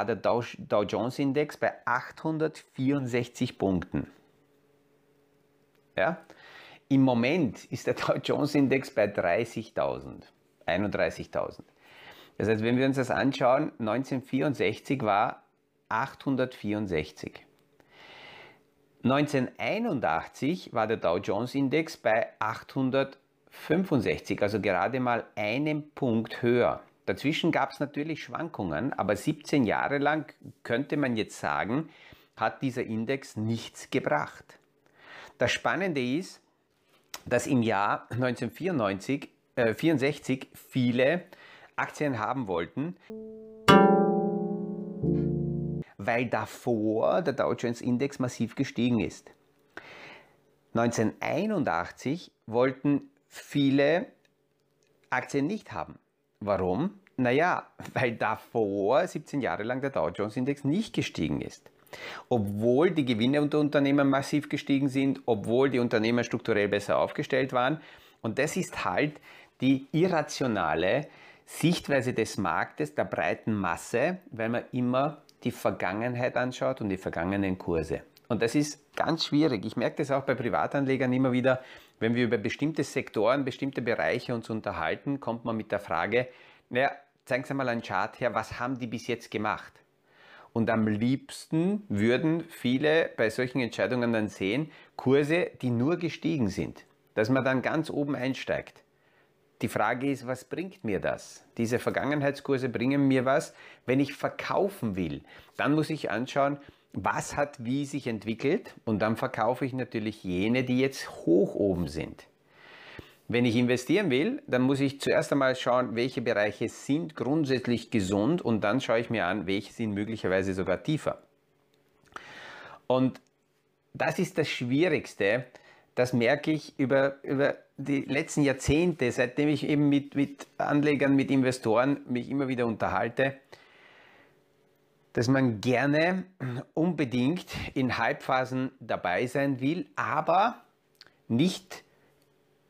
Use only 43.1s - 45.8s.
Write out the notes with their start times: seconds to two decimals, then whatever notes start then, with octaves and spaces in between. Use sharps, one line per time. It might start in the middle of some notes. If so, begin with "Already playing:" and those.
Already playing: A3
43.68 F3 G3 G#3 C#4 F#4 A4
45.02 D2 D3 F3 A#3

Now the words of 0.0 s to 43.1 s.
der Dow, Jones Index bei 864 Punkten. Ja? Im Moment ist der Dow Jones Index bei 30.000, 31.000. Das heißt, wenn wir uns das anschauen, 1964 war 864. 1981 war der Dow Jones Index bei 865, also gerade mal einen Punkt höher. Dazwischen gab es natürlich Schwankungen, aber 17 Jahre lang könnte man jetzt sagen, hat dieser Index nichts gebracht. Das Spannende ist, dass im Jahr 1964 äh, 64 viele Aktien haben wollten,